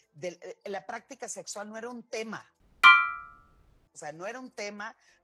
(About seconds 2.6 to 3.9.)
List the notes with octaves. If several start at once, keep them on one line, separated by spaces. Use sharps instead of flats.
C6 D6 E6 F6 B6 D7